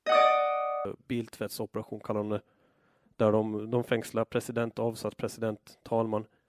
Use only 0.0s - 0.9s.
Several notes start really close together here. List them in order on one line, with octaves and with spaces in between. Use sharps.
D#5 F#5 D#6 D5